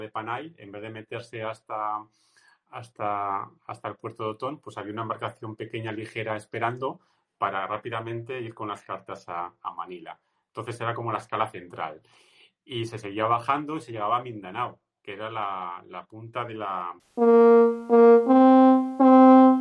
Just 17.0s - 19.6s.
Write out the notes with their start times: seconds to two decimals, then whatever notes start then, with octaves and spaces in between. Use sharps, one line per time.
17.19 A#3
17.91 A#3
18.28 C4
19.01 C4